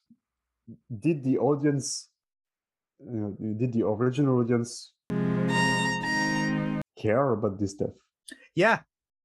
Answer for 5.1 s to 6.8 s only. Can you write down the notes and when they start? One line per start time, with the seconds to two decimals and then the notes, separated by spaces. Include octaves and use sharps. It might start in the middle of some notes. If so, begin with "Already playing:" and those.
Already playing: C3 F3 G#3
5.50 A#5
6.02 D#3 G#3 C4 D#4 A#5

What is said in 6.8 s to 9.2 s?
care about this stuff Yeah,